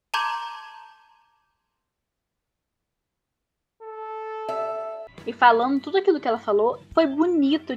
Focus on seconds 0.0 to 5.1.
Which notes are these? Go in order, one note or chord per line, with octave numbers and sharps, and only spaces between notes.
A5 A#5 C6 D6 G6 G#6
A4
E5